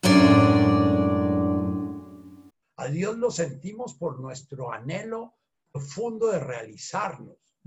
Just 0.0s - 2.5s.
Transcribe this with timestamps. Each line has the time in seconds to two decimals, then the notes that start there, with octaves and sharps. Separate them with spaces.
0.03 F#2 A2 G#3 D4 D5